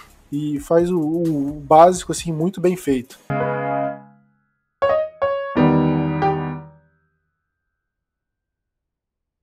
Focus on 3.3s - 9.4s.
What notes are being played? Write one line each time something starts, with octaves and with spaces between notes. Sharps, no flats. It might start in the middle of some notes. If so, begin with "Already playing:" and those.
Already playing: C#3 G#3 B3
B4
C#5
D#5
C#5
E2 D#3 G3 B3
G4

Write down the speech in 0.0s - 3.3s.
e faz o, o básico assim muito bem feito.